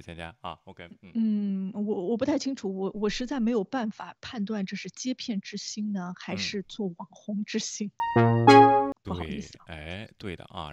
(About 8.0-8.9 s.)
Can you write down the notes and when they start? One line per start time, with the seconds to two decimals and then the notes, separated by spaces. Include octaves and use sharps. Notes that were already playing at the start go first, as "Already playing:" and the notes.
Already playing: A#5
8.16 A#2
8.47 C#4 G#4 G#5